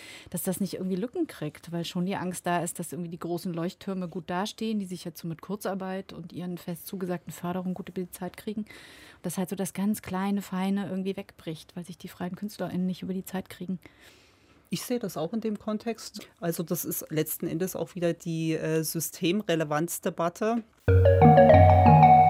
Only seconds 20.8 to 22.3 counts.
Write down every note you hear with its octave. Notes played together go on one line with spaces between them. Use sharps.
F#2 A#4
C#5
D#3 A#3 F#5
C#5
D#5
F#2 F#5
F#5
D#3 A#3 G#5
F#5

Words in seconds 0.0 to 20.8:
dass das nicht irgendwie Lücken kriegt, weil schon die Angst da ist, dass irgendwie die großen Leuchttürme gut dastehen, die sich jetzt so mit Kurzarbeit und ihren fest zugesagten Förderungen gute Zeit kriegen. Und dass halt so das ganz kleine, feine irgendwie wegbricht, weil sich die freien KünstlerInnen nicht über die Zeit kriegen. Ich sehe das auch in dem Kontext. Also das ist letzten Endes auch wieder die äh, Systemrelevanzdebatte,